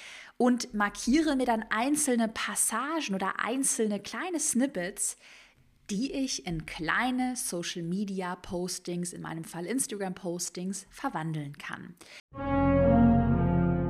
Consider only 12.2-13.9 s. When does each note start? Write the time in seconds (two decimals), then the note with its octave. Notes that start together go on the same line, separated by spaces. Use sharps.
12.35 F1 F2 C#3 C#4
12.82 A#3
13.29 F3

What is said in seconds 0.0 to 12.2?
und markiere mir dann einzelne Passagen oder einzelne kleine Snippets, die ich in kleine Social Media Postings, in meinem Fall Instagram Postings, verwandeln kann.